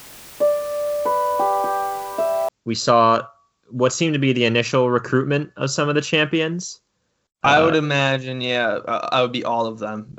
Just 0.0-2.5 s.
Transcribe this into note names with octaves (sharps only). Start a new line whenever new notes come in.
D5
B4
G4
G4
E5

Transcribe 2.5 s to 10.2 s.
we saw what seemed to be the initial recruitment of some of the champions. I Uh, would imagine, yeah, uh, I would be all of them.